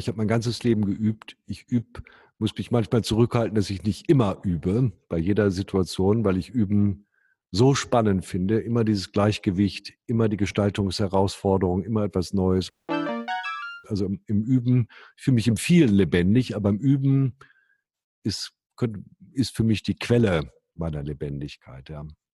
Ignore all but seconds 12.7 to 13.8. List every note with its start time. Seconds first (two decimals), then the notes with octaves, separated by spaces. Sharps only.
12.89 E3 D4 E6 G6
13.06 A#3 D5
13.28 F#5 A#5 F#6 G#6
13.43 D6 E6 G#6
13.62 F6